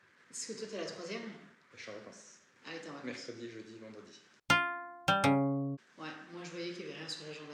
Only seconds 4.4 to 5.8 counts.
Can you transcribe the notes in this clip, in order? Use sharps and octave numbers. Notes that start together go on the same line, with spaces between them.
F4
G3
C#3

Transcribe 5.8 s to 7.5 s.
Ouais, moi, je voyais qu'il n'y avait rien sur l'agenda.